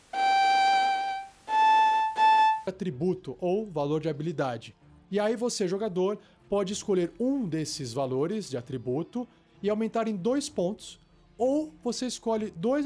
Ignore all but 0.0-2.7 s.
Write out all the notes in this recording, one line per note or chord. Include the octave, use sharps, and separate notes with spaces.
G5
A5
A5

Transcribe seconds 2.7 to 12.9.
atributo ou valor de habilidade. E aí você, jogador, pode escolher um desses valores de atributo e aumentar em dois pontos, ou você escolhe dois